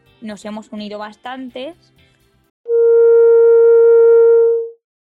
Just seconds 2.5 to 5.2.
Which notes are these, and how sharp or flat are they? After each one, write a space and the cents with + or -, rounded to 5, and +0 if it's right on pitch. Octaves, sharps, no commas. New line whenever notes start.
A#4 -15